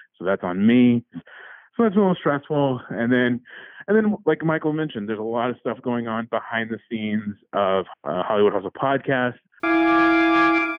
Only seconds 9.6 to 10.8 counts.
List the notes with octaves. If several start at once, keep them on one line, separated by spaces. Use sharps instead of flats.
E4 F5 G#5 D6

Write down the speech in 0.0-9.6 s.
so that's on me. So that's a little stressful. And then, and then, like Michael mentioned, there's a lot of stuff going on behind the scenes of uh, Hollywood Hustle podcast.